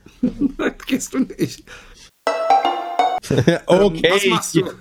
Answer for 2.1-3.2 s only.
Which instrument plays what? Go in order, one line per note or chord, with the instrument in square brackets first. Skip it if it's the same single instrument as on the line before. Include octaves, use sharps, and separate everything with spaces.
[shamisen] E5
G5
F4
F#5